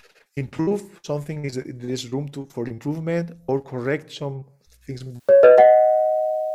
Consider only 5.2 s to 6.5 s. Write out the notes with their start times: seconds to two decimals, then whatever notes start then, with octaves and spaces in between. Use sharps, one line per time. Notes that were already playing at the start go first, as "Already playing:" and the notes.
5.29 C#5
5.43 B4 D#5
5.58 D#5 F#5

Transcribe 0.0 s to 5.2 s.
improve something is there is room to for improvement or correct some things